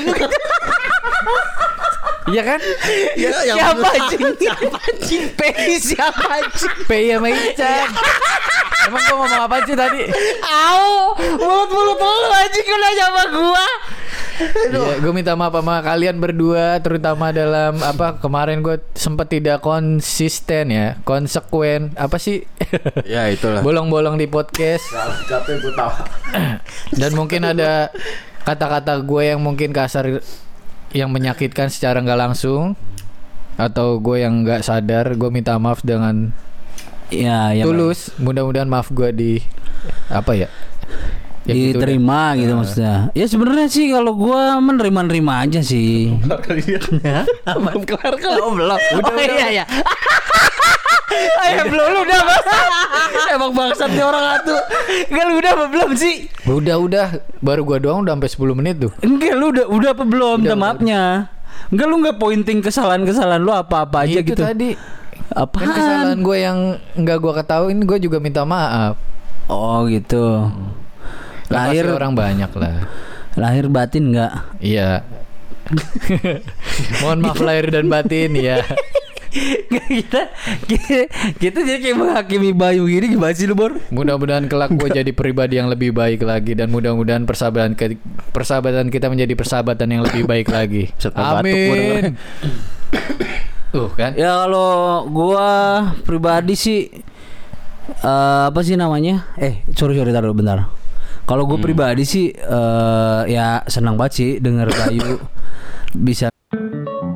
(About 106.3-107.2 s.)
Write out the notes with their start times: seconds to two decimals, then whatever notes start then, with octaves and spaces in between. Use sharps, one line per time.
106.53 A3
106.73 D3
106.87 C#5
107.02 F2